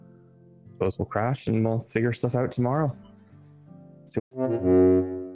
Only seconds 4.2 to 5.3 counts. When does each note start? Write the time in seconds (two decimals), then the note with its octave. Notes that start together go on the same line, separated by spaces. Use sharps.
4.34 C3
4.46 A#2
4.57 F#2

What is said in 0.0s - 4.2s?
Suppose we'll crash and we'll figure stuff out tomorrow. See